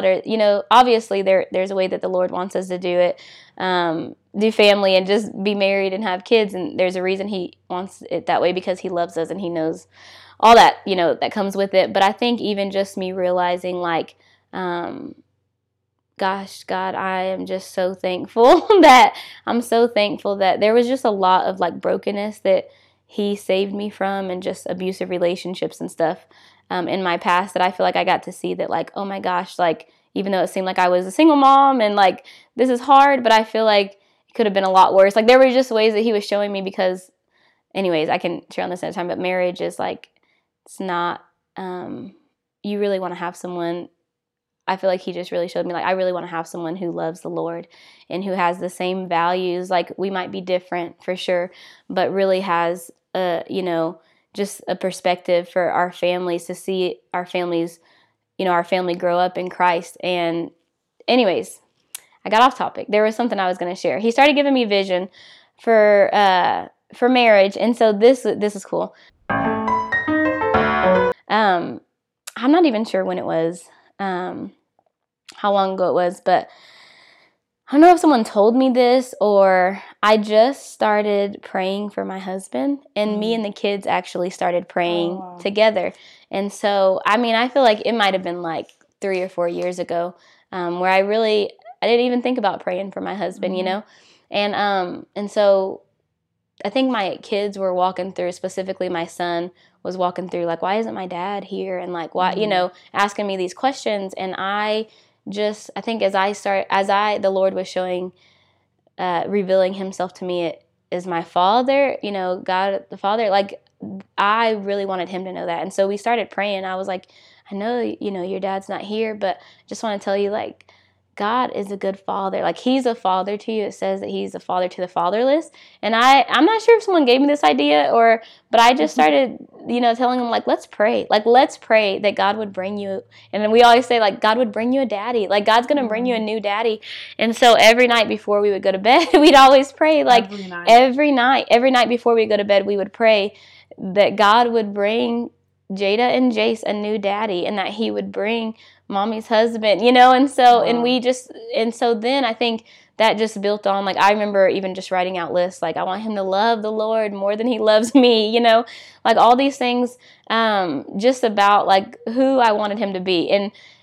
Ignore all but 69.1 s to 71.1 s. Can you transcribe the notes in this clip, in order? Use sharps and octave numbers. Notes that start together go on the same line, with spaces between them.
A1
A3
B5
A#6
D#4
C5
A4
D2
F#3
B4